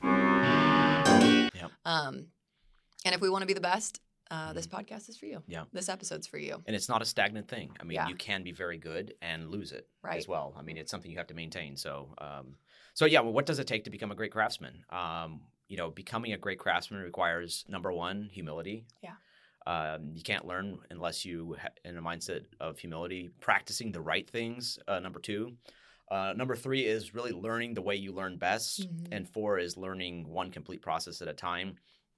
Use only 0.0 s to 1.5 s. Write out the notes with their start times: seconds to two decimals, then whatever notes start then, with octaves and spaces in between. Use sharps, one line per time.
0.03 C2 F#2
0.43 G1 D#2 D3
1.05 A#1 G2 G5
1.21 F#4 G4